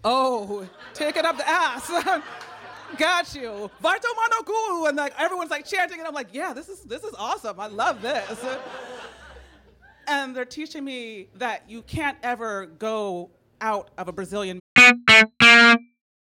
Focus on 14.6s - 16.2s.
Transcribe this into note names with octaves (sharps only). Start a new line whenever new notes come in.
B3
A3
A#3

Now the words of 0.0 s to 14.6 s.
oh, take it up the ass. Got you. Vai tomar no cu. And like everyone's like chanting. And I'm like, yeah, this is, this is awesome. I love this. and they're teaching me that you can't ever go out of a Brazilian